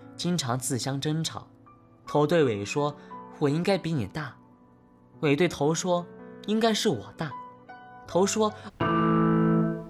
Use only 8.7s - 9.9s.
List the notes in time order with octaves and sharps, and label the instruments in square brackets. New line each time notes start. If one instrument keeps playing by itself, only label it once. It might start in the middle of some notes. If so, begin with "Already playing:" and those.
[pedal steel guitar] E3 A3 D6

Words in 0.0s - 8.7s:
经常自相争吵，头对尾说：“我应该比你大。”尾对头说：“应该是我大。”头说